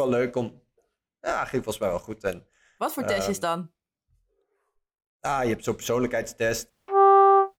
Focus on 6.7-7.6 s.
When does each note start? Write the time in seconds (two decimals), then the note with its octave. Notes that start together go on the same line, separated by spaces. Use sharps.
6.91 G4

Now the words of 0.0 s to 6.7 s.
wel leuk om... Ja, ging volgens mij wel goed. En, wat voor testjes dan? Ah, je hebt zo'n persoonlijkheidstest.